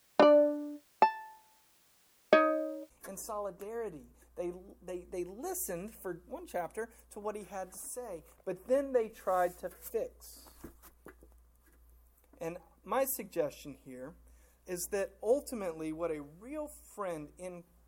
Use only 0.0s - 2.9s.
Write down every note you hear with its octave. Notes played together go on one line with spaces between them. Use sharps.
D4 D5
A5
D#4 C#5 D#5